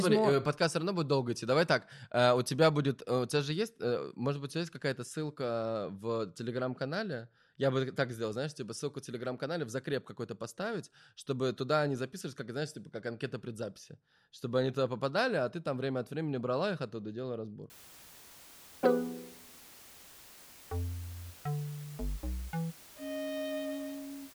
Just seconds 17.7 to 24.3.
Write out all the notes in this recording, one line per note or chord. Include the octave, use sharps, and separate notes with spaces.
F3 B3 E4 G4 G#4 B4
F2
D3
G1
B1
E3
C#4 D#5